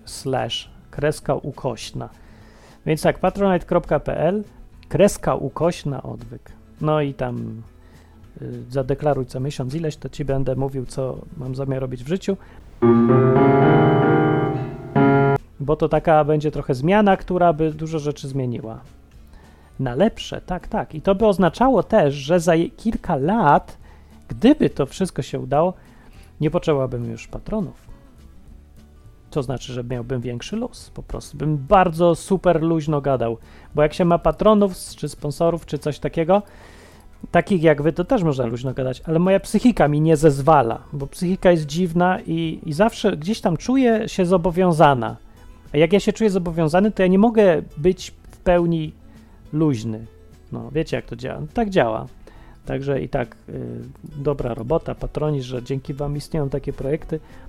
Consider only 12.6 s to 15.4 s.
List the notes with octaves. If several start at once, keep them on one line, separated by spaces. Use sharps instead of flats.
A#2
C3
C#3
D#3
D#3
C#3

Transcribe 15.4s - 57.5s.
bo to taka będzie trochę zmiana, która by dużo rzeczy zmieniła. Na lepsze, tak, tak. I to by oznaczało też, że za kilka lat, gdyby to wszystko się udało, nie potrzebowałbym już patronów. To znaczy, że miałbym większy luz, po prostu bym bardzo super luźno gadał, bo jak się ma patronów, czy sponsorów, czy coś takiego, takich jak wy, to też można luźno gadać, ale moja psychika mi nie zezwala, bo psychika jest dziwna i, i zawsze gdzieś tam czuję się zobowiązana. A jak ja się czuję zobowiązany, to ja nie mogę być w pełni luźny. No, wiecie jak to działa? No, tak działa. Także i tak y, dobra robota, patroni, że dzięki wam istnieją takie projekty,